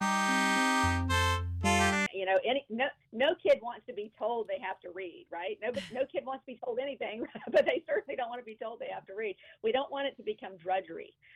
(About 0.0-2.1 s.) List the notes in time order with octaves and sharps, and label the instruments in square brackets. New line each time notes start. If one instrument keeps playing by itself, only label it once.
[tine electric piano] G3 [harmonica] D#4 G4
[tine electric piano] C4
C4
F2
[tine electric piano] F2 [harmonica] A4 C5
[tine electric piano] F2
[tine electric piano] G3 [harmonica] F4 A4
[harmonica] G4
D4